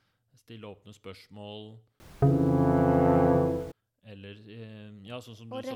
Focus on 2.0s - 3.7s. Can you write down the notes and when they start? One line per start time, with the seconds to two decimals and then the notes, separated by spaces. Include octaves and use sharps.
2.22 F2 C#3 E3